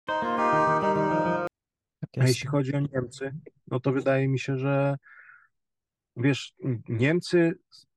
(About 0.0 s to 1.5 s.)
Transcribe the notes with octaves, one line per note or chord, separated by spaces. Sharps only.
D#4 C5
A#3 F4
D#4 F4 G4
D#3
D#3
G3 D#4
D#3 D#4
F3
F3